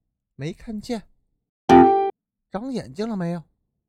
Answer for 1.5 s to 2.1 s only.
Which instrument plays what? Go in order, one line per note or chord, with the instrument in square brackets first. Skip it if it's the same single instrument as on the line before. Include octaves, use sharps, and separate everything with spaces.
[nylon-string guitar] F2 [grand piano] G4 G5